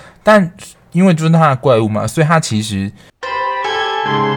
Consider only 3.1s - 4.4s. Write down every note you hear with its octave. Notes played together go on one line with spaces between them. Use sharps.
G4 C5 B5 A6
G4 A4 G#5 G#6
G#2 C#3 C6 G#6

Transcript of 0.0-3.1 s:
但因为就是他的怪物嘛，所以他其实